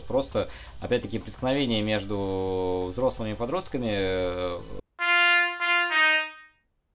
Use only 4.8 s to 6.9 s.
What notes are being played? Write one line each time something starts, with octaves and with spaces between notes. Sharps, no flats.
F4
F4
D#4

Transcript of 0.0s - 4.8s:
просто, опять-таки, преткновение между взрослыми и подростками, э,